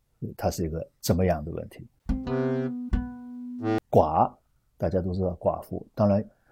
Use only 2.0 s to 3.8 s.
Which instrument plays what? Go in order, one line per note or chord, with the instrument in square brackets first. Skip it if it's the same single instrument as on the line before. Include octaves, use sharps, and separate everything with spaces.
[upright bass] C4
[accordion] C3 [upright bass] B3
[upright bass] B3
[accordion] A2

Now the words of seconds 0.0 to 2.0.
它是一个怎么样的问题？